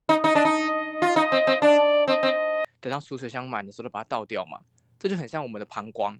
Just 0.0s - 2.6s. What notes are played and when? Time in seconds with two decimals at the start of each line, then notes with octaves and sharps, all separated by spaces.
0.09 D#4
0.24 D#4 D#5
0.35 D4
0.45 D#4
1.02 F4
1.16 D#4 D#5
1.32 C4
1.47 C4
1.62 D4 D5
2.07 C4 D#5
2.23 C4